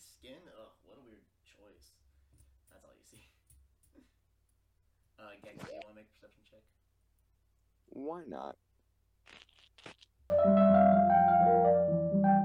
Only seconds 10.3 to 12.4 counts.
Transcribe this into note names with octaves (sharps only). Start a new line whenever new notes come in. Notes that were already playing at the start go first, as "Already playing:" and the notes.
Already playing: F2 D5
E5
G3
E5
F2
F5
F3 F5
G5
F3
F5
F3
A#4
F2 D5
E3
G3
G5